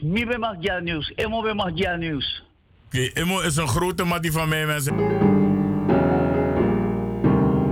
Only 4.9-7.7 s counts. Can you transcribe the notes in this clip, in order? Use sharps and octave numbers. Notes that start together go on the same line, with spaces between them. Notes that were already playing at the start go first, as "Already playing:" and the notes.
Already playing: A1 A2 E3 G3
G#4
G4
G#1 G2 D3 G3 G#4
E1 E2 C#3 F#3 G4
F#4
G#4
A#1 A#2 G3
E1 D2 C3 D#3 G3